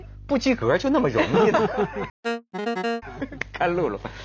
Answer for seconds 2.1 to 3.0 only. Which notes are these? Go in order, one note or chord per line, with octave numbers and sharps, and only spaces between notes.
A#3
F#3
G#3
A#3
F#3
A#3